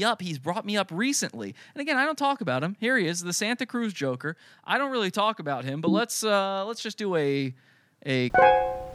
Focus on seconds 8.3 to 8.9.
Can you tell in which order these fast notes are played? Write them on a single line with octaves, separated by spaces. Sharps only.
F#5 C5 G#5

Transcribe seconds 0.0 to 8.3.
up. He's brought me up recently. And again, I don't talk about him. Here he is, the Santa Cruz Joker. I don't really talk about him, but let's uh, let's just do a a.